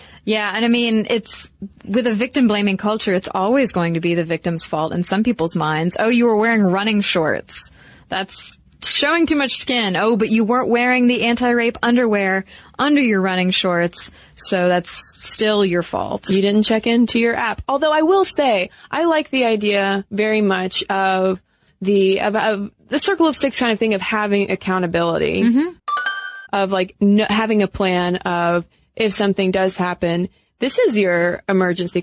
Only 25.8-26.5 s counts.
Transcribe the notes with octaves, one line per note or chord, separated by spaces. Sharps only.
D6
F#6
G6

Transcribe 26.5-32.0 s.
of like no, having a plan of if something does happen, this is your emergency